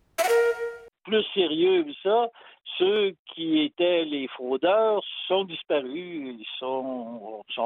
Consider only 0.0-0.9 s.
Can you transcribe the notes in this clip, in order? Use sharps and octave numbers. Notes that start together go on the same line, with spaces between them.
E5
F#5
A#4